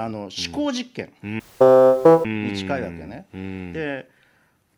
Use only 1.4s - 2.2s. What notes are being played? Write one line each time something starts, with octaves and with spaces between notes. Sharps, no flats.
C3
E3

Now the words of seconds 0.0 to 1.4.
あの思考実験